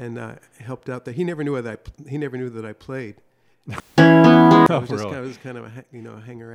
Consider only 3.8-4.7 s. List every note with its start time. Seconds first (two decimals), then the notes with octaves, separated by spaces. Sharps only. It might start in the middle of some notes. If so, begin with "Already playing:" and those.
3.98 E3 C#4
4.24 B3
4.51 G#3